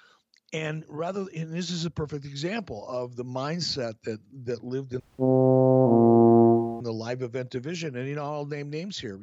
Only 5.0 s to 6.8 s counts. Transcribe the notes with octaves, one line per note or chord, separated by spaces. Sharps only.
C3
A#2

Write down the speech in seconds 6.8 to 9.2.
the live event division. And you know i'll name names here.